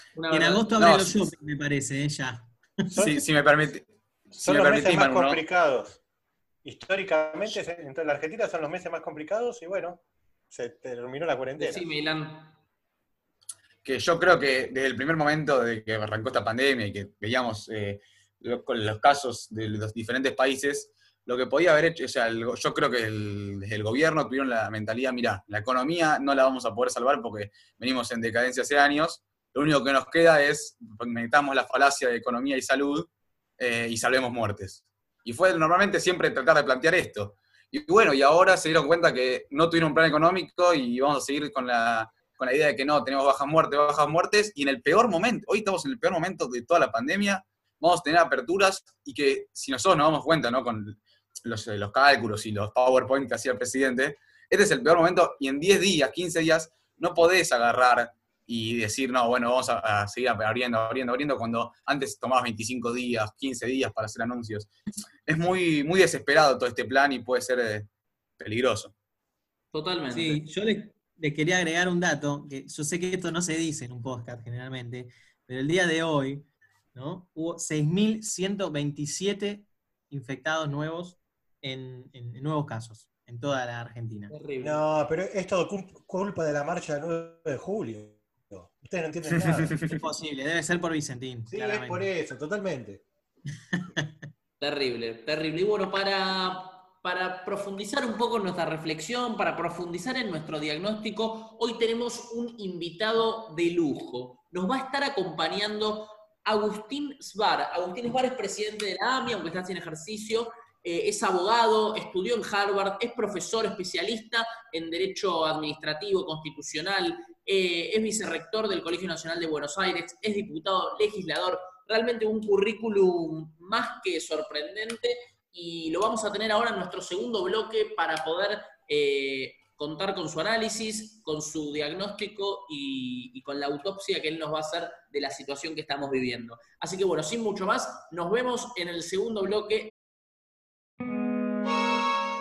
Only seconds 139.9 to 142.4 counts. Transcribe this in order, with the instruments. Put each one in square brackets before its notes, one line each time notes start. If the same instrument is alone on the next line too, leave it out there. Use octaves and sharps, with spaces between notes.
[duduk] G#3 [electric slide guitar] B3
[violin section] A#4 C#6 E6 [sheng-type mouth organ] C#5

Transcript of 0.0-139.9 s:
Y en agosto No, abren los shopping, me parece, ¿eh? ya. Son, Si, si me permite. si son me los meses más Manu, ¿no? complicados. Históricamente, en la Argentina son los meses más complicados y bueno, se terminó la cuarentena. Sí, Milán. que yo creo que desde el primer momento de que arrancó esta pandemia y que veíamos eh, los casos de los diferentes países, lo que podía haber hecho, o sea, yo creo que el- gobierno tuvieron la mentalidad, mira, la economía no la vamos a poder salvar porque venimos en decadencia hace años, lo único que nos queda es, metamos la falacia de economía y salud eh, y salvemos muertes. Y fue normalmente siempre tratar de plantear esto. Y bueno, y ahora se dieron cuenta que no tuvieron un plan económico y vamos a seguir con la, con la idea de que no, tenemos bajas muertes, bajas muertes, y en el peor momento, hoy estamos en el peor momento de toda la pandemia, vamos a tener aperturas y que si nosotros nos damos cuenta, ¿no? Con los, eh, los cálculos y los PowerPoint que hacía el presidente, este es el peor momento y en 10 días, 15 días, no podés agarrar y decir, no, bueno, vamos a, a seguir abriendo, abriendo, abriendo, cuando antes tomabas 25 días, 15 días para hacer anuncios. Es muy, muy desesperado todo este plan y puede ser eh, peligroso. Totalmente. Sí, yo les, les quería agregar un dato, que yo sé que esto no se dice en un podcast generalmente, pero el día de hoy, ¿no? Hubo 6.127 infectados nuevos en, en- en nuevos casos en toda la Argentina. Terrible. No, pero es todo cul- culpa de la marcha del 9 de julio. Ustedes no entienden nada. Es posible, debe ser por Vicentín. Sí, es por eso, totalmente. Terrible, terrible. Y bueno, para, para profundizar un poco en nuestra reflexión, para profundizar en nuestro diagnóstico, hoy tenemos un invitado de lujo. Nos va a estar acompañando Agustín Svar. Agustín Svar es presidente de la AMI, aunque está sin ejercicio, eh, es abogado, estudió en Harvard, es profesor especialista en Derecho Administrativo Constitucional, eh, es vicerrector del Colegio Nacional de Buenos Aires, es diputado legislador, realmente un currículum más que sorprendente. Y lo vamos a tener ahora en nuestro segundo bloque para poder eh, contar con su análisis, con su diagnóstico y, con la autopsia que él nos va a hacer de la situación que estamos viviendo. Así que bueno, sin mucho más, nos vemos en el segundo bloque.